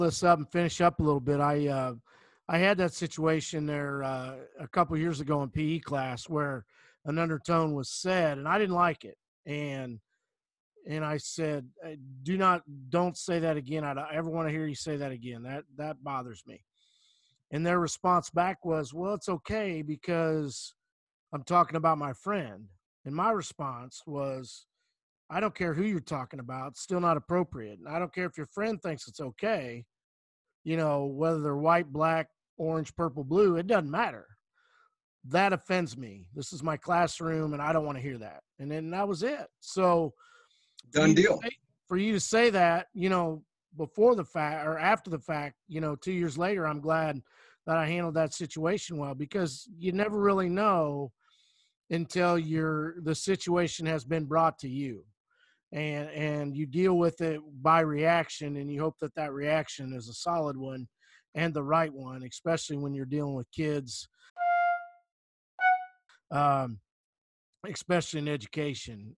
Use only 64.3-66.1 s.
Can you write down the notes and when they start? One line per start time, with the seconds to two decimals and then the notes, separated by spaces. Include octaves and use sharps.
64.38 F5
65.59 F#5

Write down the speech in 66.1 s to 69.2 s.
um, especially in education